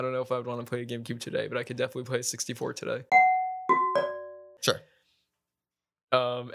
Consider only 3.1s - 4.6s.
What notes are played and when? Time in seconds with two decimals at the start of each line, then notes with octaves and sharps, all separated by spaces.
3.12 F#5
3.69 F#4
3.95 D5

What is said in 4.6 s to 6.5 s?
Sure. Um,